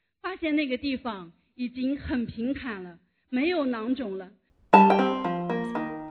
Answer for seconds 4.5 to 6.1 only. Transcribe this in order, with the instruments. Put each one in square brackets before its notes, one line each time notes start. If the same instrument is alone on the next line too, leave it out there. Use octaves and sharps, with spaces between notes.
[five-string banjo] G3 A5
G5
C4
F3
A#3
D#3